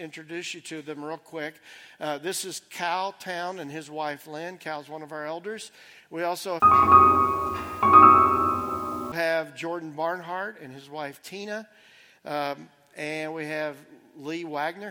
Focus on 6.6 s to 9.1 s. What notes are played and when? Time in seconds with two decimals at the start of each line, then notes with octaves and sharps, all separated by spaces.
6.62 D#6
6.71 C#6
6.82 C#6
6.92 D#6
7.83 C#6
7.93 D#6
8.02 E6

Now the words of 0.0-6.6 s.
introduce you to them real quick. Uh, this is Cal Town and his wife Lynn. Cal's one of our elders. We also